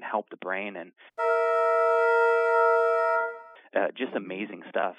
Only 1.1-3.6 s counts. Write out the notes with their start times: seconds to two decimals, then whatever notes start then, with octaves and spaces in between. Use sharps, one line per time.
1.18 A#4 E5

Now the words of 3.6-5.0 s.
uh, just amazing stuff.